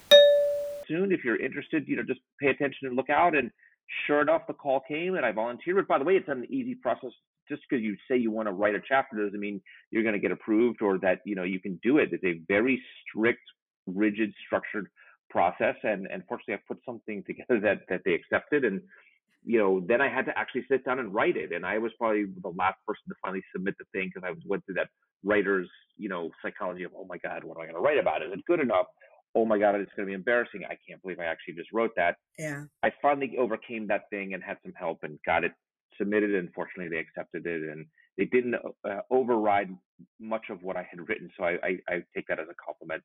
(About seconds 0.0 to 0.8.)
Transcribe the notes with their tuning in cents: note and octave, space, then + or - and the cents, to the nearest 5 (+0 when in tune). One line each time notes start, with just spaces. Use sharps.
D5 -25